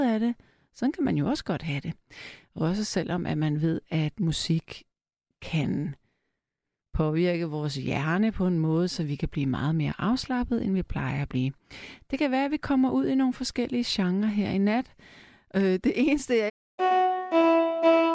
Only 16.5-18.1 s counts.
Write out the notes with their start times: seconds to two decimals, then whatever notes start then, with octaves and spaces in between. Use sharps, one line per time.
16.80 F#4
17.33 E4
17.83 E4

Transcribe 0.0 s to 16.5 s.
af det. Sådan kan man jo også godt have det. Også selvom at man ved, at musik kan påvirke vores hjerne på en måde, så vi kan blive meget mere afslappet, end vi plejer at blive. Det kan være, at vi kommer ud i nogle forskellige genrer her i nat, Øh, det eneste, jeg